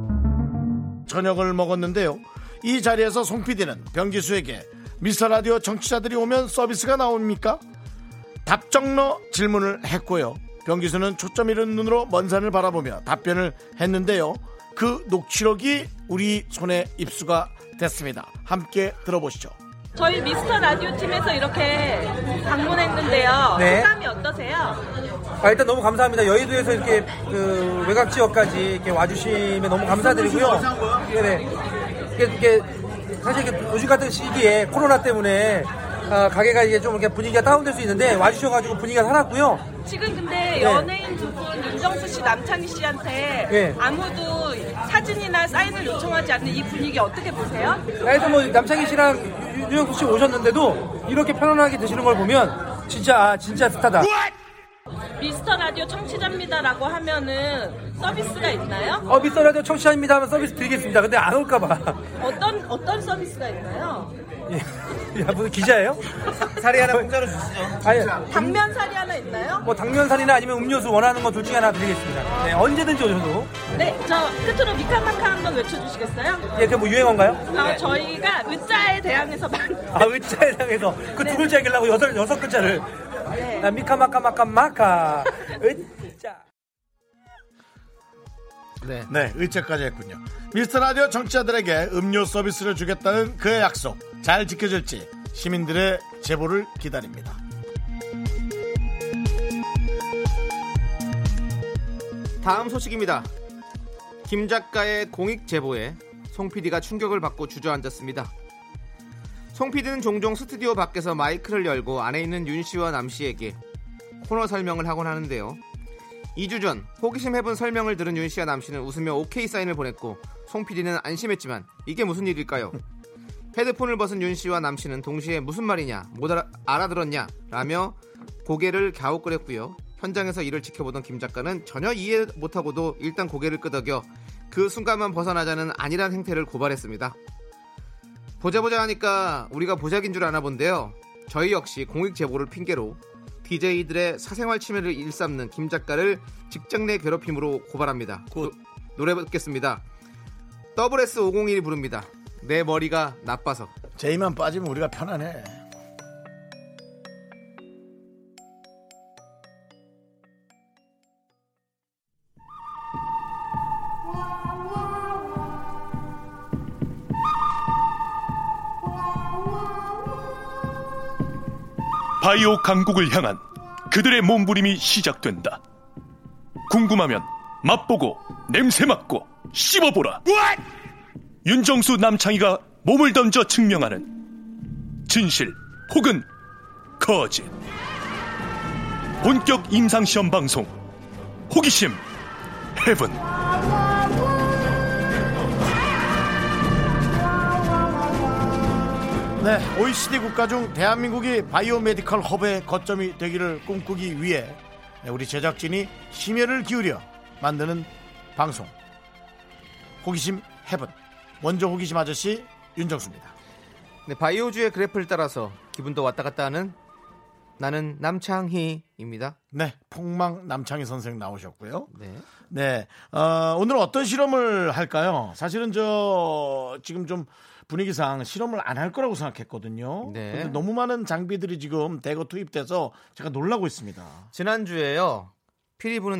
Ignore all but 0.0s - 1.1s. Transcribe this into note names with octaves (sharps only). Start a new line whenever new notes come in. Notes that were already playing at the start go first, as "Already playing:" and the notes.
Already playing: A2
C#2 G#3
C#3 A3
D3 A#3
G2 A#3
D3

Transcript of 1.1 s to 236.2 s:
저녁을 먹었는데요. 이 자리에서 송 PD는 변기수에게 미스터 라디오 정치자들이 오면 서비스가 나옵니까? 답정너 질문을 했고요. 변기수는 초점 잃은 눈으로 먼 산을 바라보며 답변을 했는데요. 그 녹취록이 우리 손에 입수가 됐습니다. 함께 들어보시죠. 저희 미스터 라디오 팀에서 이렇게 방문했는데요. 네. 소감이 어떠세요? 아, 일단 너무 감사합니다. 여의도에서 이렇게 그 외곽 지역까지 이렇게 와주시면 너무 감사드리고요. 네네. 이게, 이게 사실 이게 요즘 같은 시기에 코로나 때문에 아, 가게가 이게 좀 이렇게 분위기가 다운될 수 있는데 와주셔가지고 분위기가 살았고요. 지금 근데 네. 연예인 두분 윤정수 씨, 남창희 씨한테 네. 아무도 사진이나 사인을 요청하지 않는 이 분위기 어떻게 보세요? 그래서 뭐 남창희 씨랑 유- 유영수 씨 오셨는데도 이렇게 편안하게 드시는 걸 보면 진짜 아, 진짜 스타다. 미스터 라디오 청취자입니다라고 하면은 서비스가 있나요? 어 미스터 라디오 청취자입니다 하면 서비스 드리겠습니다. 근데 안 올까봐. 어떤 어떤 서비스가 있나요? 야 무슨 기자예요? 사리 하나 공짜로 주시죠. 아니 당면살이 하나 있나요? 뭐 당면살이나 아니면 음료수 원하는 거둘 중에 하나 드리겠습니다. 네, 언제든지 오셔도. 네, 저 끝으로 미카마카 한번 외쳐주시겠어요? 예, 그게 뭐 유행어인가요? 어, 저희가 의자에 대항해서 만 아, 의자에 당해서 그두 글자 얘기려고 여섯, 여섯 글자를. 네. 아, 미카마카마카마카. 의자. 네. 네, 의체까지 했군요. 미스터 라디오 정치자들에게 음료 서비스를 주겠다는 그의 약속 잘 지켜질지 시민들의 제보를 기다립니다. 다음 소식입니다. 김 작가의 공익 제보에 송 PD가 충격을 받고 주저앉았습니다. 송 PD는 종종 스튜디오 밖에서 마이크를 열고 안에 있는 윤 씨와 남 씨에게 코너 설명을 하곤 하는데요. 2주 전 호기심 해본 설명을 들은 윤 씨와 남 씨는 웃으며 오케이 사인을 보냈고 송 PD는 안심했지만 이게 무슨 일일까요? 헤드폰을 벗은 윤 씨와 남 씨는 동시에 무슨 말이냐, 못 알아, 알아들었냐 라며 고개를 갸웃거렸고요. 현장에서 이를 지켜보던 김 작가는 전혀 이해 못하고도 일단 고개를 끄덕여 그 순간만 벗어나자는 안일한 행태를 고발했습니다. 보자 보자 하니까 우리가 보자긴 줄 아나 본데요. 저희 역시 공익 제보를 핑계로 DJ들의 사생활 침해를 일삼는 김 작가를 직장 내 괴롭힘으로 고발합니다. 노, 노래 듣겠습니다. WS501이 부릅니다. 내 머리가 나빠서. 제이만 빠지면 우리가 편안해. 바이오 강국을 향한 그들의 몸부림이 시작된다. 궁금하면 맛보고 냄새 맡고 씹어보라. 윤정수 남창희가 몸을 던져 증명하는 진실 혹은 거짓. 본격 임상시험 방송 호기심 헤븐. 네, OECD 국가 중 대한민국이 biomedical 허브의 거점이 되기를 꿈꾸기 위해 네, 우리 제작진이 심혈을 기울여 만드는 방송 호기심 해븐 원조 호기심 아저씨 윤정수입니다. 네, 바이오주의 그래프를 따라서 기분도 왔다 갔다 하는 나는 남창희입니다. 네, 폭망 남창희 선생 나오셨고요. 네. 네, 어, 오늘 어떤 실험을 할까요? 사실은 저 지금 좀 분위기상 실험을 안할 거라고 생각했거든요. 네. 근데 너무 많은 장비들이 지금 대거 투입돼서 제가 놀라고 있습니다. 지난주에요. 피리 부는